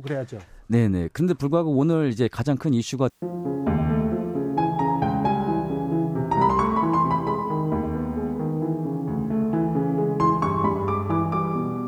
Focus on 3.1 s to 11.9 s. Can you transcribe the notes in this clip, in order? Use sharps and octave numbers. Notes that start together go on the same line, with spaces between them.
F3
C#3
D#2
A3
F3
C#3
E3 G#5
C#3 A#5
C#2 G5
G3 G#5
E3
C#3
E3
C3
A#5
C2 B5
C6
A3 C#6
B5
E3
C6
C3
B5
G#3 B5
D#3
D#2
B3
G#3
D#3
E3
C#3
D2
A3
E3
C#3
G#3
E3 C6
G2 C#6
G2 B5
G#3 D6
E3 D6
G3 D6
B2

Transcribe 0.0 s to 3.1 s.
그래야죠. 네네. 그런데 불구하고 오늘 이제 가장 큰 이슈가